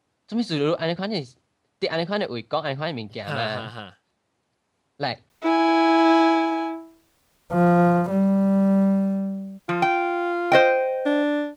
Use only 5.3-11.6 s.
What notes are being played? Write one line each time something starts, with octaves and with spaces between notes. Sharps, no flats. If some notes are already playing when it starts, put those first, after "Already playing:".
E4 G#5
F3
G3
F3 F4
G5
C5 D#5 G5
D4